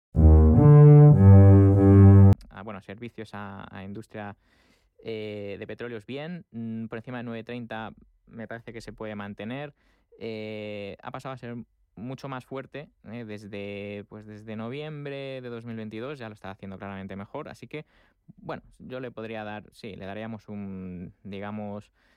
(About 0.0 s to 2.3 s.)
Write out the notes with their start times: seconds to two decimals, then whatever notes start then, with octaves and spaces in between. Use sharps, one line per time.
0.21 D#2
0.56 D3
1.14 G2
1.77 G2